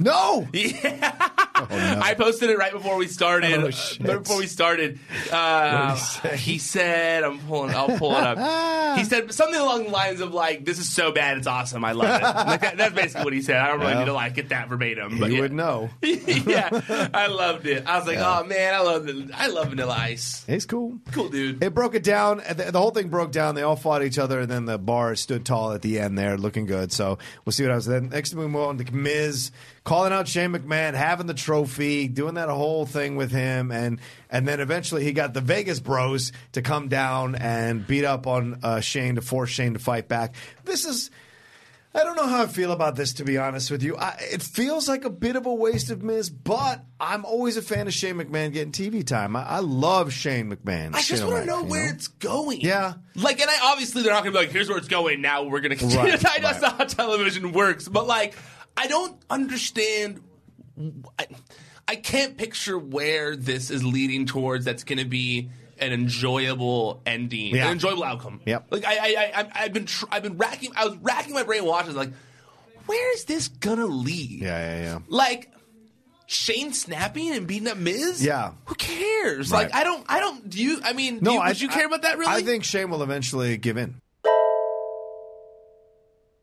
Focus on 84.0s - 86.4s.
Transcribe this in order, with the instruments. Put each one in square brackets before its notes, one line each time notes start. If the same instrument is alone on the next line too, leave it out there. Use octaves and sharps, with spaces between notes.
[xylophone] A4 C5 D#5 E5 A5 B5